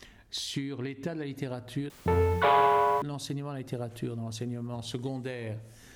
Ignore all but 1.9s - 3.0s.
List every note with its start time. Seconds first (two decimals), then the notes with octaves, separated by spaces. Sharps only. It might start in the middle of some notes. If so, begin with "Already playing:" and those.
2.06 F2 A4
2.42 G#4 D5 F5 B5 C#6 F#6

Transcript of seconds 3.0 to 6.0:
l'enseignement de la littérature dans l'enseignement secondaire